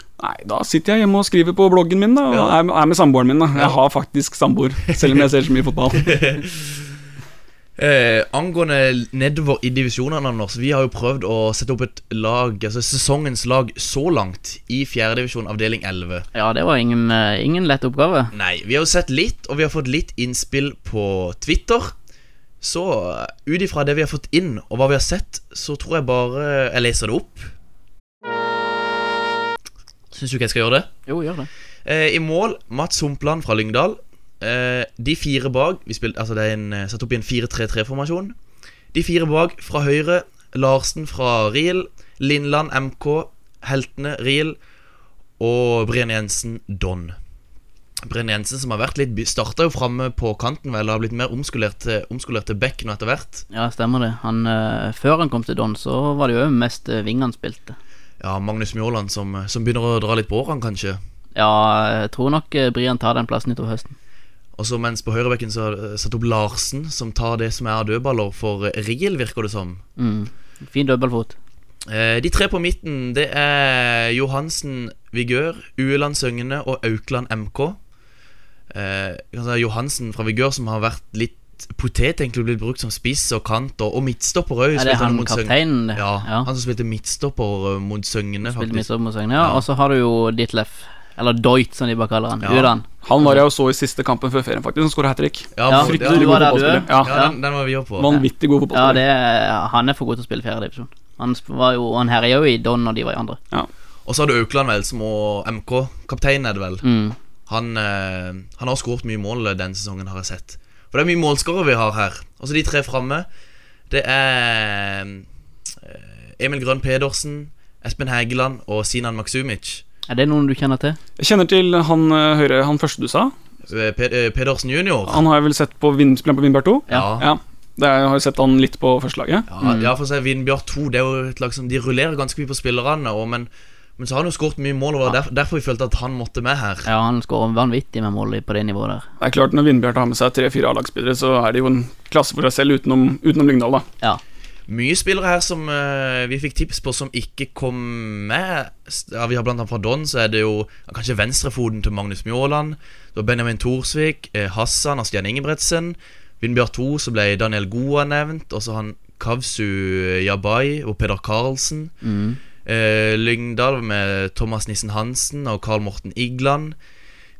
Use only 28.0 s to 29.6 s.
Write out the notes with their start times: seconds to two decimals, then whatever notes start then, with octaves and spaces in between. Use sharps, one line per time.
28.24 A#2 G#3 A#4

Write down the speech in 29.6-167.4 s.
Syns du ikke jeg skal gjøre det? Jo, gjør det. Eh, I mål Mats Humpland fra Lyngdal. Eh, de fire bak vi spilte, altså Det er en, eh, satt opp i en 4-3-3-formasjon. De fire bak fra høyre Larsen fra Riel, Lindland MK, Heltene Riel og Breen Jensen Don. Brenn Jensen som har vært litt Starta jo framme på kanten, vel, og har blitt mer omskolert til, omskolert til back nå etter hvert. Ja, stemmer det. Han, eh, før han kom til Don, så var det jo mest vingene spilte. Ja, Magnus Mjåland som, som begynner å dra litt på årene, kanskje. Ja, jeg tror nok eh, Brian tar den plassen utover høsten. Og så mens på høyrebekken så det satt opp Larsen, som tar det som er dødballer for eh, Riel, virker det som. Mm. Fin dødballfot. Eh, de tre på midten, det er Johansen Vigør, Ueland Søgne og Aukland MK. Eh, Johansen fra Vigør, som har vært litt potet, egentlig blitt brukt som spiss og kant, og, og midtstopper òg. Er det han kapteinen? det? Ja, ja. han som spilte midtstopper eh, mot Søgne, faktisk. midtstopper mot Søgne, ja. Ja. Og så har du jo Ditlef, eller Doit som de bare kaller han. Ja. Han var jeg og så i siste kampen før ferien, faktisk. Som skåra hat trick. Ja, Ja, der, du fotballspiller. Ja. ja, den, den var vi på. Vanvittig god Ja, fotballspiller. Ja, er, han er for god til å spille fjerdedivisjon. Han var jo Han herja jo i Don når de var i andre. Ja. Og så har du Aukland, vel, som og MK. Kaptein er det vel. Mm. Han, eh, han har skåret mye mål denne sesongen, har jeg sett. For det er mye målskårere vi har her. Og så de tre framme. Det er eh, Emil Grønn Pedersen, Espen Hægeland og Sinan Maksumic. Er det noen du kjenner til? Jeg kjenner til han eh, høyre, han første du sa. Eh, Pedersen junior. Han har jeg vel sett på Vindspillet på Vindbjart 2. Ja. Ja. Det er, jeg har jo sett han litt på førstelaget. Ja, ja, for å si Vindbjart 2 Det er jo et lag som De rullerer ganske mye på spillerne, og, men, men så har han jo skåret mye mål, og det var derfor, derfor vi følte at han måtte med her. Ja, han skårer vanvittig med mål på det nivået der. Det er klart Når Vindbjart har med seg tre-fire A-lagsspillere, så er det jo en klasse for seg selv utenom, utenom Lyngdal. da Ja. Mye spillere her som uh, vi fikk tips på som ikke kom med. Ja, Vi har blant annet fra Don, så er det jo kanskje venstrefoten til Magnus Mjåland. Det var Benjamin Thorsvik, eh, Hassan og Stian Ingebretsen. Vindbjart 2, så ble Daniel Goa nevnt. Og så han Kavsu Jabai og Peder Karlsen. Mm. Eh, Lyngdal med Thomas Nissen Hansen og Karl Morten Igland.